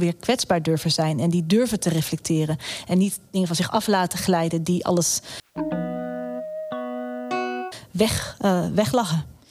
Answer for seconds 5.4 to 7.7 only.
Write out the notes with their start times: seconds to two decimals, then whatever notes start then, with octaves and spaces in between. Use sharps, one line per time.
5.56 A1 D4 D#4 D#5
5.72 A1 F3 B3
6.72 B3 C#6
7.31 F#4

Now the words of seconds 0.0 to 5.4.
weer kwetsbaar durven zijn en die durven te reflecteren. En niet dingen van zich af laten glijden die alles